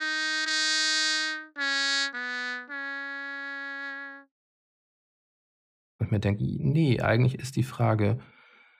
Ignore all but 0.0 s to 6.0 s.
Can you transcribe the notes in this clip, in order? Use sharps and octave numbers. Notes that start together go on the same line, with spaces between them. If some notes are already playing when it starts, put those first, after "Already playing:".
Already playing: D#4
D#4
C#4
B3
C#4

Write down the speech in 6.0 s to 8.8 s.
Und ich mir denke, nee, eigentlich ist die Frage,